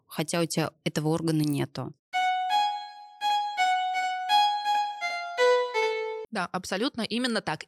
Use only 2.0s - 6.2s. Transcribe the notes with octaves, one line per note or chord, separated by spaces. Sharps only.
F#5
G#5
G#5
F#5
F#5
G#5
G#5
F5
B4
A4